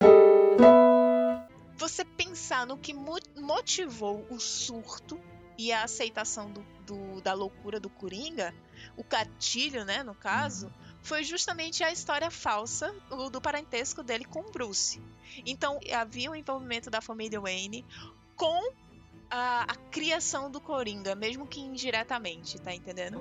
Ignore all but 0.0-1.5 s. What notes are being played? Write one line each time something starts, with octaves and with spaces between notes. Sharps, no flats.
G3 G#3 A4 D#5
B3 E5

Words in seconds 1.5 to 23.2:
você pensar no que mo- motivou o surto e a aceitação do, do- da loucura do Coringa, o gatilho, né, no caso, foi justamente a história falsa do, do parentesco dele com o Bruce. Então, havia o envolvimento da família Wayne com a, a criação do Coringa, mesmo que indiretamente, tá entendendo?